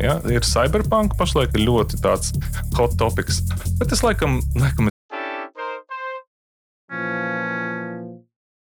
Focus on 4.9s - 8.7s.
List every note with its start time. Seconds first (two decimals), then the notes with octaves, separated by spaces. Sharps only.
5.11 C#4 D4 E4 G4 A4
5.57 D#4 A#4 C5
5.89 C5
6.91 A#2 E3 F3 C#4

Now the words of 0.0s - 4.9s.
Ja? Ir Cyberpunk, pašlaik ir ļoti tāds hot topics. Bet es laikam, laikam